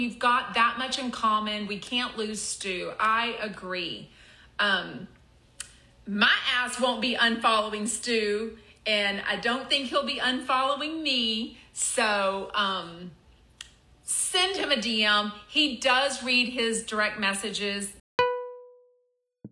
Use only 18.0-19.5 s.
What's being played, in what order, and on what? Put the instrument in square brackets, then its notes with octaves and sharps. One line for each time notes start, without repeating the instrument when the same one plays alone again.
[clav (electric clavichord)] B4